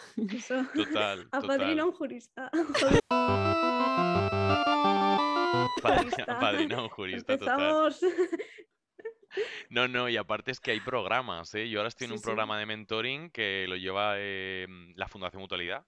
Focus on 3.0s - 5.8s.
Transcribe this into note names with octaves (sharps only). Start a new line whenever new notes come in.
B3 E5
G2
E4
B3
C4
F3
G2
G2
D4 F5
D4
A5
G3
D4 A5
D4 B5
F4
B2